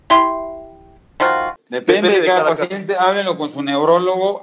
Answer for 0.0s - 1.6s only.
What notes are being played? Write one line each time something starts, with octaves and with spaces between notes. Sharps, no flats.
E4 G4 C6
D#3 F3 F4 F#4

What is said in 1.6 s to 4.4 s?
Depende, de cada paciente, háblenlo con su neurólogo.